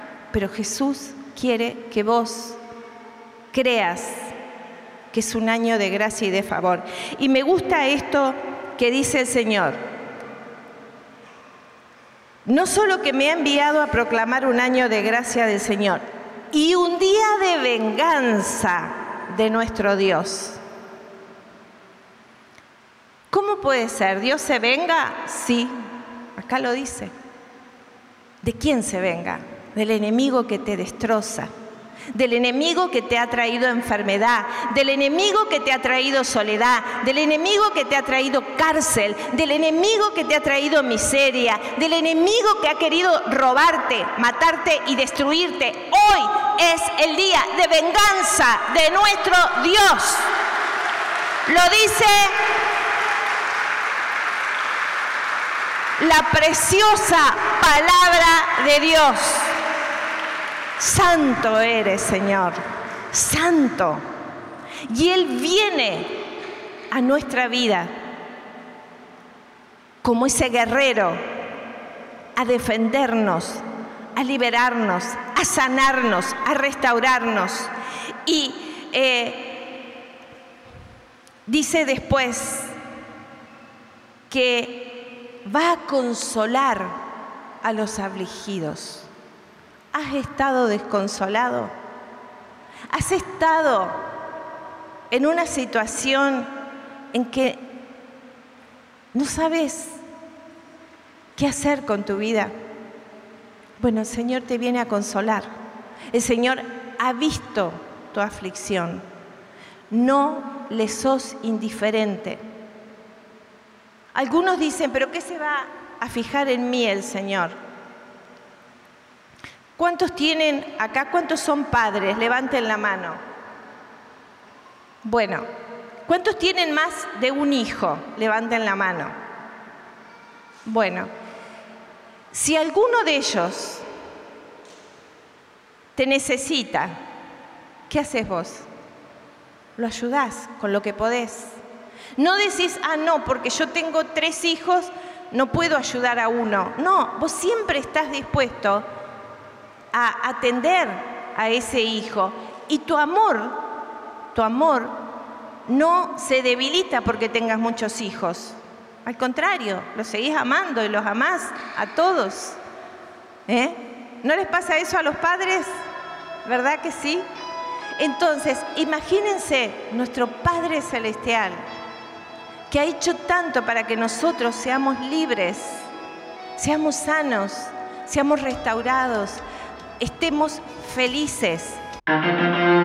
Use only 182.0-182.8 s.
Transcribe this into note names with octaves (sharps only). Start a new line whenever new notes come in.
D#3
F3
F3
F3